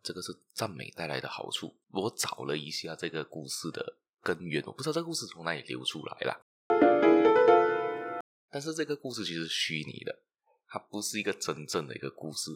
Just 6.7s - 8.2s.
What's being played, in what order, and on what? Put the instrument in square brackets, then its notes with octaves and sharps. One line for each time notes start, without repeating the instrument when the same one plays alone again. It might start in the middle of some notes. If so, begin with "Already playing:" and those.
Already playing: [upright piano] F4 G#4 A4
D4 F4
E4 G#4
A4
B4
F4 A4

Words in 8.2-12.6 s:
但是这个故事其实虚拟的，它不是一个真正的一个故事。